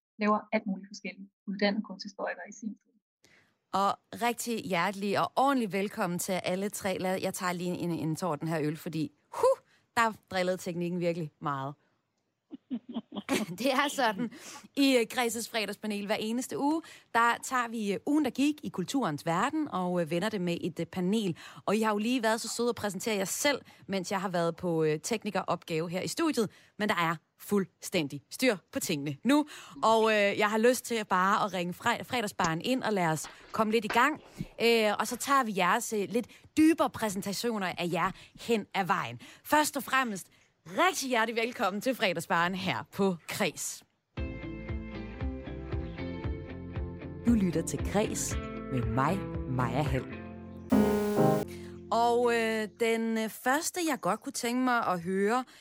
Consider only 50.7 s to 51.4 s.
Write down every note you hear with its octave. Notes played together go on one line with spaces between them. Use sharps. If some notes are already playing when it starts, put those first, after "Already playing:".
D2 G#3
C3 D#3 G#3 C4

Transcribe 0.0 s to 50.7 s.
laver alt muligt forskelligt. Uddannet kunsthistoriker i sin tid. Og rigtig hjertelig og ordentlig velkommen til alle tre. Jeg tager lige en, en tår den her øl, fordi huh, der drillede teknikken virkelig meget. det er sådan, i øh, Græses fredagspanel hver eneste uge, der tager vi øh, ugen, der gik i kulturens verden, og øh, vender det med et panel. Og I har jo lige været så søde at præsentere jer selv, mens jeg har været på teknikeropgave her i studiet, men der er fuldstændig styr på tingene nu. Og øh, jeg har lyst til bare at ringe fredagsbaren ind og lade os komme lidt i gang. Øh, og så tager vi jeres øh, lidt dybere præsentationer af jer hen ad vejen. Først og fremmest, rigtig hjertelig velkommen til fredagsbaren her på Kres. Du lytter til Kres med mig, Maja Hall.